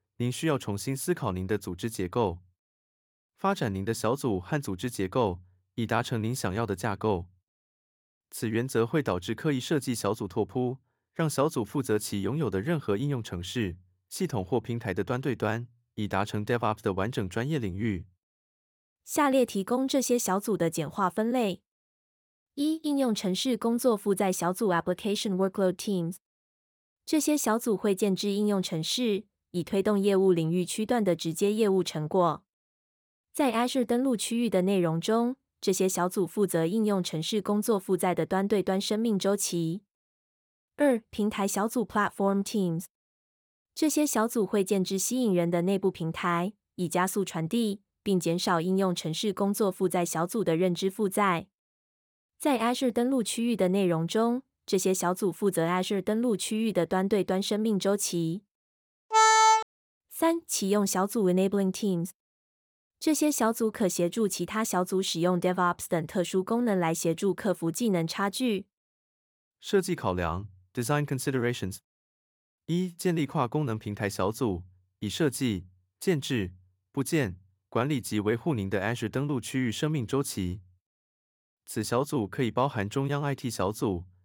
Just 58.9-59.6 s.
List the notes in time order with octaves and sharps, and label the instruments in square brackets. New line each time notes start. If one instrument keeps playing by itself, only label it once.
[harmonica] A4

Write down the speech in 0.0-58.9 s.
您需要重新思考您的组织结构，发展您的小组和组织结构，以达成您想要的架构。此原则会导致刻意设计小组拓扑，让小组负责其拥有的任何应用程式、系统或平台的端对端，以达成 DevOps 的完整专业领域。下列提供这些小组的简化分类：一、应用程式工作负载小组 （Application Workload Teams）。这些小组会建置应用程式，以推动业务领域区段的直接业务成果。在 Azure 登录区域的内容中，这些小组负责应用程式工作负载的端对端生命周期。二、平台小组 （Platform Teams）。这些小组会建置吸引人的内部平台，以加速传递，并减少应用程式工作负载小组的认知负载。在 Azure 登录区域的内容中，这些小组负责 Azure 登录区域的端对端生命周期。